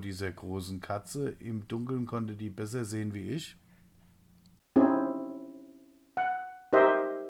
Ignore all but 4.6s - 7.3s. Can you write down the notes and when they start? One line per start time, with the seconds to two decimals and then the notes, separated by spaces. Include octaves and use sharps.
4.76 C4 C#4 D#4 E4 G#4
6.17 F#5
6.73 D#4 G4 A#4 C5 D#5 E5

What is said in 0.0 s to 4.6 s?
dieser großen Katze. Im Dunkeln konnte die besser sehen wie ich.